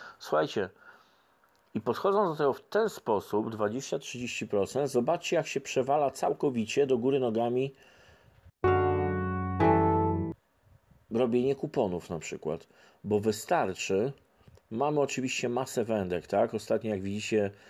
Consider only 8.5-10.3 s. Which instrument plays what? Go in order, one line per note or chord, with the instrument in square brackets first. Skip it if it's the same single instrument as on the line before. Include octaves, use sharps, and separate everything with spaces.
[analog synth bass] F#2 [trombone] D3 [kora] G#3 F5 [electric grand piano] F#4
[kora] E3 G3 A3 [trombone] A4